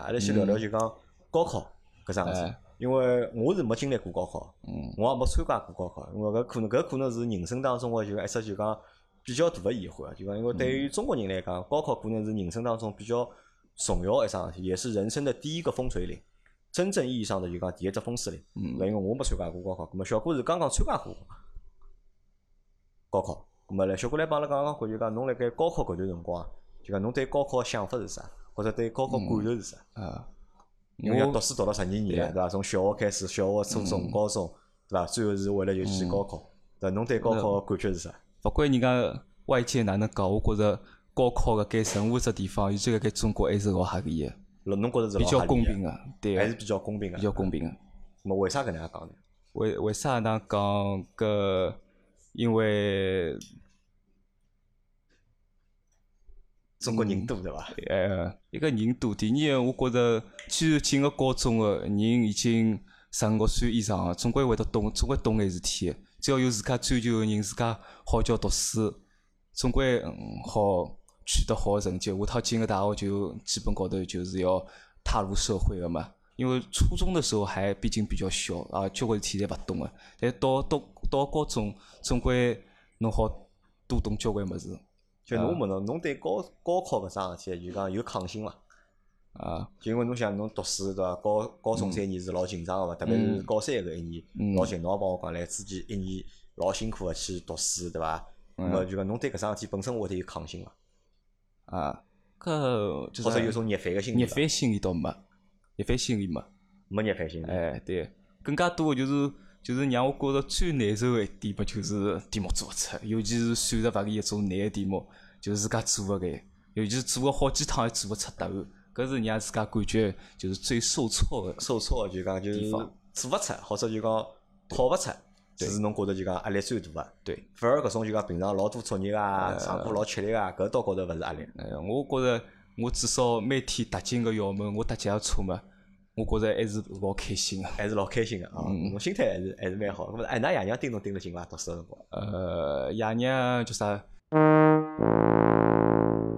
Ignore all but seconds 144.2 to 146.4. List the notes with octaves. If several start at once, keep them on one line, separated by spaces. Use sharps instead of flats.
D#3
A1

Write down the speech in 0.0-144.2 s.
阿拉先聊聊就讲高考搿桩事，体，因为我是没经历过高考，嗯，我也没参加过高考，因为搿可能搿可能是人生当中个就一只就讲。比较大个疑惑啊，就讲因为对于中国人来讲，高考可能是人生当中比较重要一桩事体，也是人生的第一个风水岭，真正意义上的就讲第一只风水岭。嗯，因为我没参加过高考，那么小哥是刚刚参加过高考，那么来小哥来帮阿拉讲讲，就讲侬辣盖高考搿段辰光，就讲侬对高考想法是啥，或者对高考感受是啥？啊，因为要读书读了十二年了，对伐？从小学开始，小学、初中、高中，对伐？最后是为了就去高考，对侬对高考感觉是啥？不管人家外界哪能讲，我觉着高考个该任何只地方，尤其辣盖中国还是老合理个。侬觉着是比较公平个，对，还是比较公平个，比较公平个。那么为啥搿能样讲呢？为为啥能讲搿？因为中国人多对伐？呃，一个人多，第二，我觉着，既然进个高中个人已经十五岁以上，总归会得懂，总归懂眼事体。只要有自家追求个人，自家好叫读书，总归好取得好个成绩。下趟进个大学就基本高头就是要踏入社会个嘛。因为初中的时候还毕竟比较小啊，交关事体侪勿懂个。但到到到高中，总归侬好多懂交关物事。就侬问侬，侬对高高考搿桩事体，就讲有抗性伐？啊，就因为侬想侬读书对伐？高高中三年是老紧张个嘛，特别是高三搿一年老紧。侬帮我讲唻，之前一年老辛苦个去读书对伐？咾么就讲侬对搿桩事体本身会得有抗性伐？啊，搿或者有种逆反个心理？逆反心理倒没，逆反心理没，没逆反心理。哎，对，更加多个就是就是让我觉着最难受个一点嘛，就是题目做勿出，尤其是数学、物理一种难个题目，就是自家做勿来，尤其是做了好几趟还做勿出答案，搿是让自家感觉就是最受挫的。受挫就讲就是做勿出，或者就讲考勿出，是侬觉着就讲压力最大个。对，反而搿种就讲平常老多作业啊、上课老吃力啊，搿倒觉着勿是压力。哎，我觉着我至少每天踏进个校门，我踏几下车嘛，我觉着还是老开心个。还是老开心个啊！侬心态还是还是蛮好。咾么，哎，㑚爷娘盯侬盯得紧伐？读书个辰光？呃，爷娘叫啥？